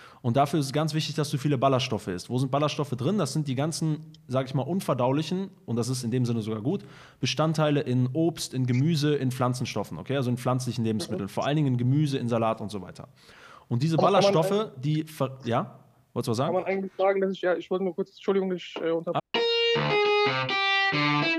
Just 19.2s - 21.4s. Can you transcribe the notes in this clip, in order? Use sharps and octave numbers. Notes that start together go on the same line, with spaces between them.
A#4
D2
G#4
G#4
C3
G4
D3
E4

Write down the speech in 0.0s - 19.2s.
Und dafür ist es ganz wichtig, dass du viele Ballaststoffe isst. Wo sind Ballaststoffe drin? Das sind die ganzen, sag ich mal, unverdaulichen, und das ist in dem Sinne sogar gut, Bestandteile in Obst, in Gemüse, in Pflanzenstoffen, okay, also in pflanzlichen Lebensmitteln, vor allen Dingen in Gemüse, in Salat und so weiter. Und diese kann Ballaststoffe, die, ja, wolltest du was Kann sagen? man eigentlich sagen, dass ich, ja, ich wollte nur kurz, Entschuldigung, ich äh, unterbreche.